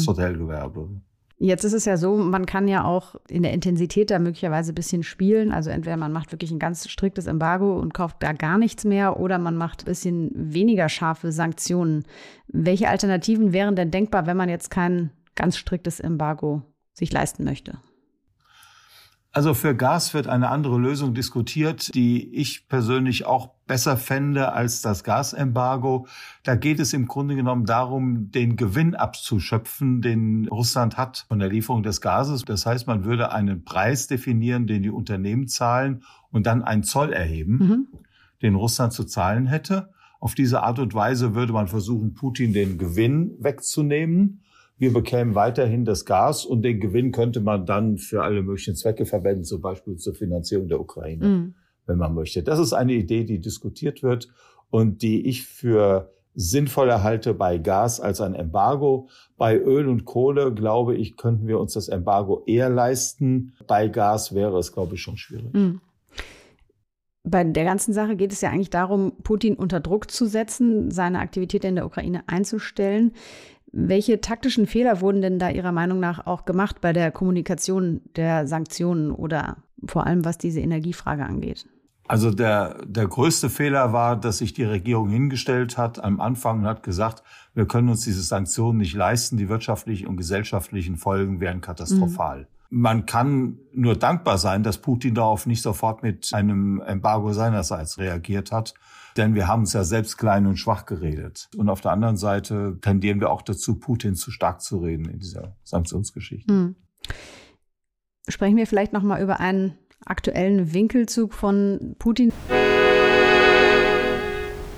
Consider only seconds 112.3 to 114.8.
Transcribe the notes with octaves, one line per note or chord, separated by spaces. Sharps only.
D3 G#3 B3 F#4 G#4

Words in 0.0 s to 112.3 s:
mhm. Hotelgewerbe. Jetzt ist es ja so, man kann ja auch in der Intensität da möglicherweise ein bisschen spielen. Also entweder man macht wirklich ein ganz striktes Embargo und kauft da gar nichts mehr oder man macht ein bisschen weniger scharfe Sanktionen. Welche Alternativen wären denn denkbar, wenn man jetzt kein ganz striktes Embargo sich leisten möchte? Also für Gas wird eine andere Lösung diskutiert, die ich persönlich auch besser fände als das Gasembargo. Da geht es im Grunde genommen darum, den Gewinn abzuschöpfen, den Russland hat von der Lieferung des Gases. Das heißt, man würde einen Preis definieren, den die Unternehmen zahlen und dann einen Zoll erheben, mhm. den Russland zu zahlen hätte. Auf diese Art und Weise würde man versuchen, Putin den Gewinn wegzunehmen wir bekämen weiterhin das Gas und den Gewinn könnte man dann für alle möglichen Zwecke verwenden, zum Beispiel zur Finanzierung der Ukraine, mhm. wenn man möchte. Das ist eine Idee, die diskutiert wird und die ich für sinnvoller halte bei Gas als ein Embargo. Bei Öl und Kohle, glaube ich, könnten wir uns das Embargo eher leisten. Bei Gas wäre es, glaube ich, schon schwierig. Mhm. Bei der ganzen Sache geht es ja eigentlich darum, Putin unter Druck zu setzen, seine Aktivität in der Ukraine einzustellen. Welche taktischen Fehler wurden denn da Ihrer Meinung nach auch gemacht bei der Kommunikation der Sanktionen oder vor allem was diese Energiefrage angeht? Also der, der größte Fehler war, dass sich die Regierung hingestellt hat am Anfang und hat gesagt, wir können uns diese Sanktionen nicht leisten, die wirtschaftlichen und gesellschaftlichen Folgen wären katastrophal. Mhm. Man kann nur dankbar sein, dass Putin darauf nicht sofort mit einem Embargo seinerseits reagiert hat, denn wir haben uns ja selbst klein und schwach geredet. Und auf der anderen Seite tendieren wir auch dazu, Putin zu stark zu reden in dieser Sanktionsgeschichte. Hm. Sprechen wir vielleicht noch mal über einen aktuellen Winkelzug von Putin.